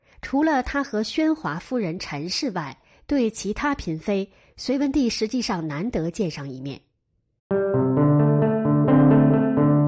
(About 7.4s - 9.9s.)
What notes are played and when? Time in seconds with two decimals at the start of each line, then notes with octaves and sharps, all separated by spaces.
7.51 G3
7.74 C3
7.97 D3
8.19 A3
8.42 A3
8.65 D3
8.88 D3 C4
9.11 A3
9.34 A3
9.57 D3